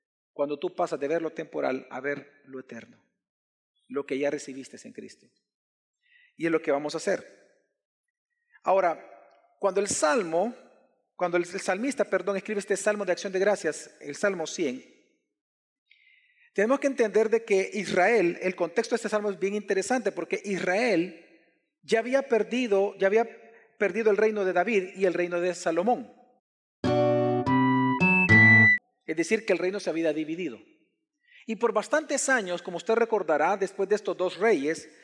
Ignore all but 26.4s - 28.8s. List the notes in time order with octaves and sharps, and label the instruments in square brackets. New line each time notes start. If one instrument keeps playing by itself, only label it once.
[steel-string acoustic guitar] B2 D4 F#4
[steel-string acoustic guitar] C3 [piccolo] B5
[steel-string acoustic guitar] F#3 [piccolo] E7
[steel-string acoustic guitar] A2 A#3 [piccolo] B6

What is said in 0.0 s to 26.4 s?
cuando tú pasas de ver lo temporal a ver lo eterno, lo que ya recibiste en Cristo. Y es lo que vamos a hacer. Ahora, cuando el salmo, cuando el salmista, perdón, escribe este salmo de acción de gracias, el salmo 100, tenemos que entender de que Israel, el contexto de este salmo es bien interesante porque Israel ya había perdido, ya había perdido el reino de David y el reino de Salomón.